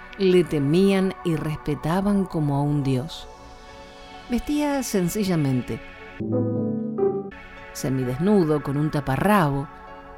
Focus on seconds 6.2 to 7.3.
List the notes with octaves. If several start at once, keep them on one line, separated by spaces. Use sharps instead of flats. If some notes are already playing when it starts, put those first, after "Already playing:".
Already playing: A2 G3
B3
D3 A3
D3 G3 G4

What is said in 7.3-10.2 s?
semidesnudo con un taparrabo,